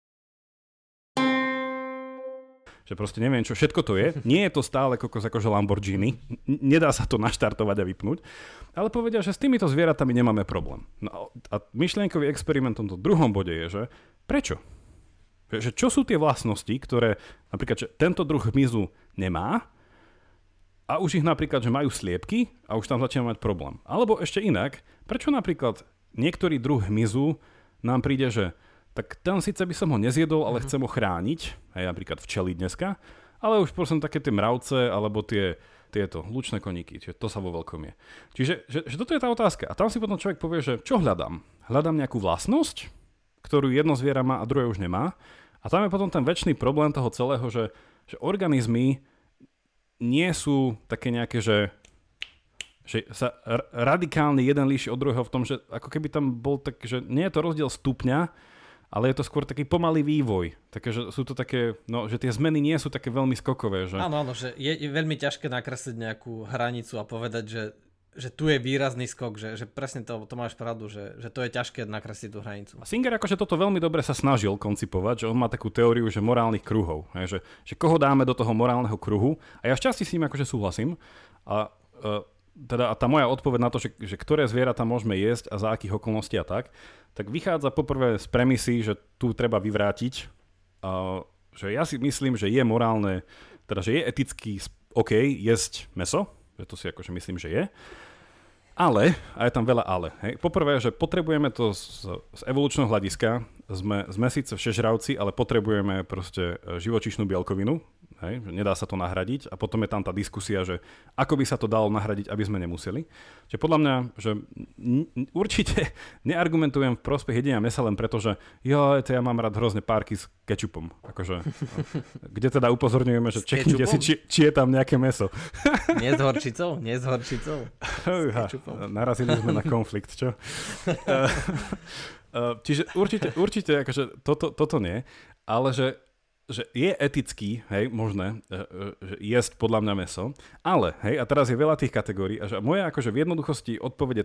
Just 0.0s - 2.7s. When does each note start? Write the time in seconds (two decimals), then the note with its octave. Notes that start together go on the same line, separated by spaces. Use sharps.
1.17 C4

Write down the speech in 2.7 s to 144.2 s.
že proste neviem čo, všetko to je. Nie je to stále kokos akože Lamborghini, nedá sa to naštartovať a vypnúť, ale povedia, že s týmito zvieratami nemáme problém. No a myšlienkový experiment v tomto druhom bode je, že prečo? Že čo sú tie vlastnosti, ktoré napríklad, že tento druh hmyzu nemá, a už ich napríklad, že majú sliepky a už tam začína mať problém. Alebo ešte inak, prečo napríklad niektorý druh hmyzu nám príde, že tak ten síce by som ho nezjedol, ale mm-hmm. chcem ho chrániť, aj napríklad včeli dneska, ale už prosím také tie mravce alebo tie tieto lučné koníky, čiže to sa vo veľkom je. Čiže že, že toto je tá otázka. A tam si potom človek povie, že čo hľadám? Hľadám nejakú vlastnosť, ktorú jedno zviera má a druhé už nemá. A tam je potom ten väčší problém toho celého, že, že organizmy nie sú také nejaké, že že sa radikálne jeden líši od druhého v tom, že ako keby tam bol tak, že nie je to rozdiel stupňa, ale je to skôr taký pomalý vývoj. Také, že sú to také, no, že tie zmeny nie sú také veľmi skokové. Že... Áno, áno, že je veľmi ťažké nakresliť nejakú hranicu a povedať, že, že tu je výrazný skok, že, že presne to, to máš pravdu, že, že to je ťažké nakresliť tú hranicu. A Singer akože toto veľmi dobre sa snažil koncipovať, že on má takú teóriu, že morálnych kruhov, že, že koho dáme do toho morálneho kruhu. A ja šťastí s ním akože súhlasím. A uh, teda a tá moja odpoveď na to, že, že ktoré zvieratá môžeme jesť a za akých okolností a tak, tak vychádza poprvé z premisy, že tu treba vyvrátiť, uh, že ja si myslím, že je morálne, teda že je eticky OK jesť meso, že to si akože myslím, že je. Ale, a je tam veľa ale. Hej. Poprvé, že potrebujeme to z, z evolučného hľadiska, sme, sme síce všežravci, ale potrebujeme proste e, živočišnú bielkovinu, hej, že nedá sa to nahradiť a potom je tam tá diskusia, že ako by sa to dalo nahradiť, aby sme nemuseli. Čiže podľa mňa, že n- určite neargumentujem v prospech jedenia mesa len preto, že jo, to ja mám rád hrozne párky s kečupom. Akože, kde teda upozorňujeme, že čeknite si, či, či je tam nejaké meso. Nie s horčicou? Nie s horčicou? S narazili sme na konflikt, čo? Čiže určite, určite akože toto, toto nie, ale že že je etický, hej, možné, e, e, že jesť podľa mňa meso, ale, hej, a teraz je veľa tých kategórií a že moja akože v jednoduchosti odpoveď